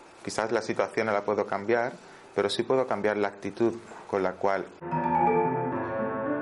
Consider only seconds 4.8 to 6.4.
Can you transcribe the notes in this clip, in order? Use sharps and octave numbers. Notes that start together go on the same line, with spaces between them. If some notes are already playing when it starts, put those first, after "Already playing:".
Already playing: E2 F3
E2 A#5
A5
F3 G#5
A4 A5
C3
A2
A3
D4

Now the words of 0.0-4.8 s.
quizás la situación no la puedo cambiar, pero sí puedo cambiar la actitud con la cual,